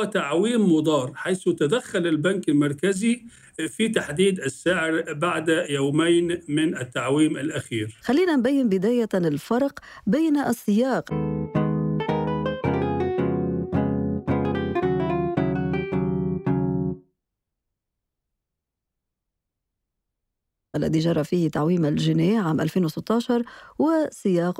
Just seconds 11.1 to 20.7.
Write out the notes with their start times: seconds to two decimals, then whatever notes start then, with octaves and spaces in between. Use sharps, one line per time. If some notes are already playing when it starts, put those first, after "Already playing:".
Already playing: D#2 D#3 G#3 B3 A4
11.55 D#2 D#3 G#3 B3
12.00 A4
12.08 D#2 D#3 G#3 B3 A#4
12.27 B4
12.46 C5
12.64 F2 C#3 F3 G#3 B3 A#4
12.74 G4
12.82 G#4
13.00 F#4
13.18 F2 C#3 F3 G#3 B3
13.73 F2 C#3 F3 G#3 B3
14.28 F2 C#3 F3 G#3 B3
14.45 G#4
14.55 G4
14.75 F4
14.82 D#2 C#3 F#3 F#4
15.00 E4
15.10 F4
15.37 D#2 C#3 F#3 E4
15.55 F#4
15.73 G4
15.92 D#2 C#3 F#3
16.46 D#2 C#3 F#3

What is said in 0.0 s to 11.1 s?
تعويم مضار حيث تدخل البنك المركزي في تحديد السعر بعد يومين من التعويم الأخير. خلينا نبين بداية الفرق بين السياق